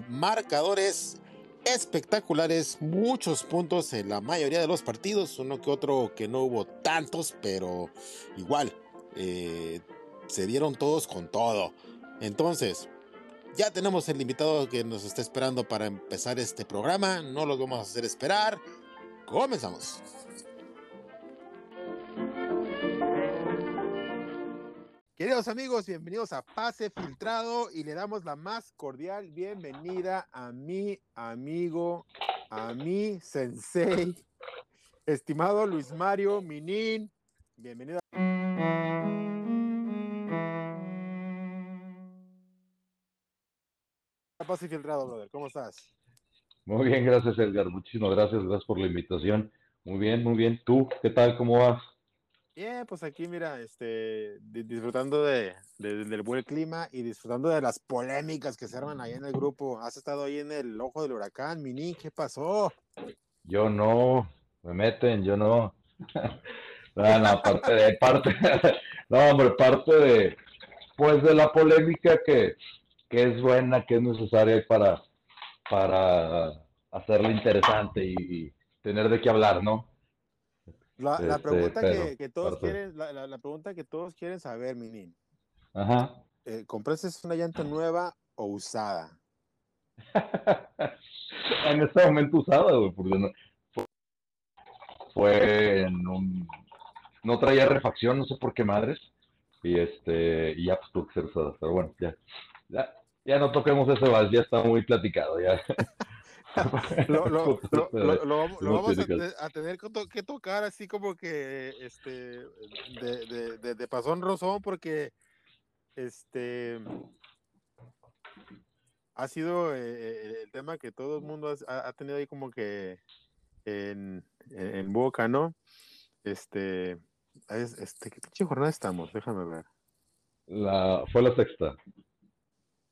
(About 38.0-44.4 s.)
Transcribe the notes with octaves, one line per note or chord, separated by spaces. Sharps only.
F#3
E3
G#3
A#3
G#3
E3
F#3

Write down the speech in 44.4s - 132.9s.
a Pase Filtrado, brother. ¿Cómo estás? Muy bien, gracias Edgar. Muchísimas gracias, gracias por la invitación. Muy bien, muy bien. ¿Tú qué tal? ¿Cómo vas? Bien, pues aquí mira, este, disfrutando de, del buen clima y disfrutando de las polémicas que se arman ahí en el grupo. ¿Has estado ahí en el ojo del huracán, Mini? ¿Qué pasó? Yo no, me meten, yo no. no, no, parte de, parte, no, hombre, parte de, pues de la polémica que, que es buena, que es necesaria para, para hacerlo interesante y tener de qué hablar, ¿no? La, este, pregunta que, todos quieren, la, pregunta que todos quieren saber, Minin. Ajá. Eh, ¿Compraste una llanta nueva o usada? en este momento usada, güey, porque no, fue, en un, no traía refacción, no sé por qué madres, y este, y ya pues tuvo que ser usada, pero bueno, ya, ya, ya no toquemos ese vals, ya está muy platicado, ya. lo, lo, lo, vamos a, tener que tocar así como que este de, de, de, pasón rozón porque este ha sido eh, eh, el tema que todo el mundo ha, tenido ahí como que en, en, boca, ¿no? Este, este, ¿qué pinche jornada estamos? Déjame ver. La, fue la sexta.